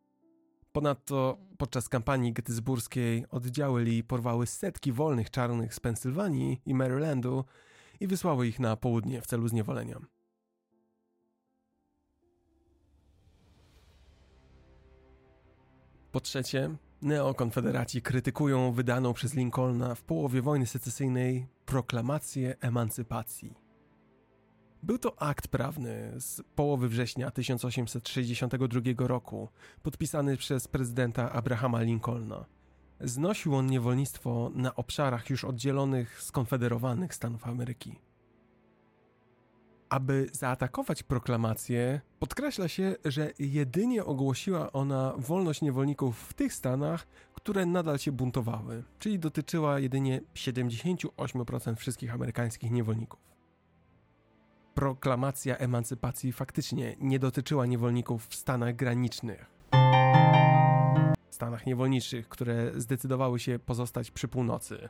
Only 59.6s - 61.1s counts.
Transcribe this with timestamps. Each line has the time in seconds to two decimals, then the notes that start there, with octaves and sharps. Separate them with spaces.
59.72 C3 A5 C6
59.92 G5 A#5
60.13 D#3 A5 C6
60.33 G5 A#5
60.54 D#4
60.95 D#3